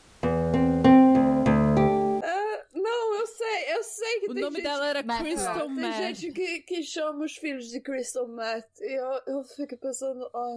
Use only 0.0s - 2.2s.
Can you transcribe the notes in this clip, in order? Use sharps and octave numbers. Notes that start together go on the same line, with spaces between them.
E2
C4
C4
D2
D2
G4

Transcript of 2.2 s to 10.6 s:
É, não, eu sei, eu sei que O tem nome gente... dela era Math Crystal Tem Math. gente que, que chama os filhos de Crystal Meth e eu, eu fico pensando, ai